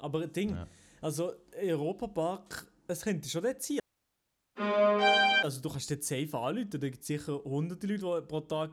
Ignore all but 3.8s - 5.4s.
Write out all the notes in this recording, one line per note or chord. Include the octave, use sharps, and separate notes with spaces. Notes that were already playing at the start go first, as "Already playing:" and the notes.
G#3
G5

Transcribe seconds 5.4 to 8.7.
Also du kannst dort safe anrufen, da gibt es sicher hunderte Leute, die pro Tag